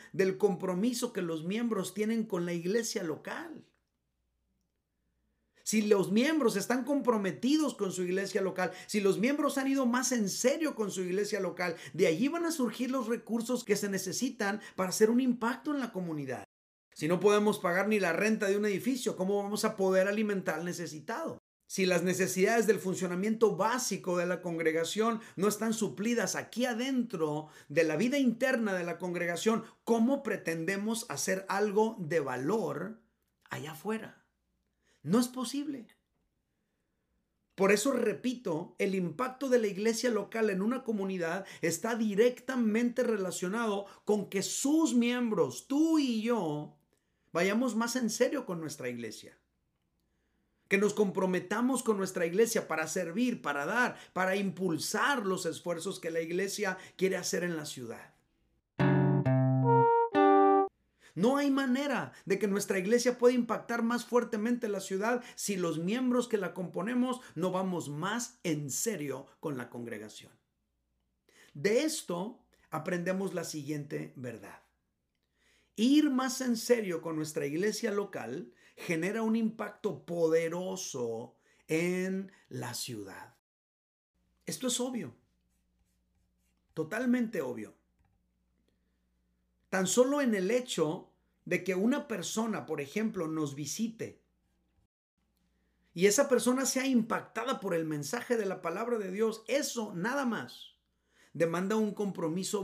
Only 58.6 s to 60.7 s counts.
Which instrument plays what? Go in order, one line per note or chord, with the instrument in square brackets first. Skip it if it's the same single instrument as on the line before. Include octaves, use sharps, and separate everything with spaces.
[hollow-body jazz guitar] C#3 F#3 D4
C3
[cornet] A#4
[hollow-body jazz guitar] D4 [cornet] G4